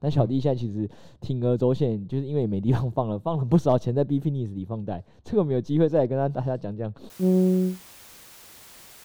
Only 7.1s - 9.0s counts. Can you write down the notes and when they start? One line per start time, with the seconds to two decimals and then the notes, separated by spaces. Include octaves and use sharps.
7.21 F#3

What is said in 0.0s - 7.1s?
但小弟现在其实 铤而走险，就是因为也没地方放了，放了不少钱在 Beefness 里放贷，这个没有机会再来跟大家讲讲